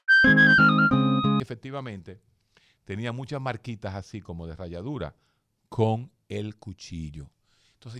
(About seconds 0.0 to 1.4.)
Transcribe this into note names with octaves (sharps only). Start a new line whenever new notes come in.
G6
D#3 G#3 C4 G#6
G#6
G6
D#3 G#3 C4 F6
D#6
F6
C#3 G#3 C4 D#6
C#3 G#3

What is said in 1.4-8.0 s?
efectivamente tenía muchas marquitas así como de rayadura con el cuchillo. Entonces